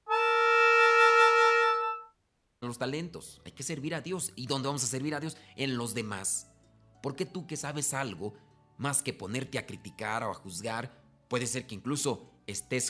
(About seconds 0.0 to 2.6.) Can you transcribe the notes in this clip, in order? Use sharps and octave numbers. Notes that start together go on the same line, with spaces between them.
A#4 A5 E6